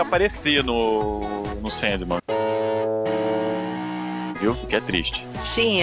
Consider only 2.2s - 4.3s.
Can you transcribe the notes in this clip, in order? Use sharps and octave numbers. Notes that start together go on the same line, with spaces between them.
A2 G#4 A#5
F#3 D#4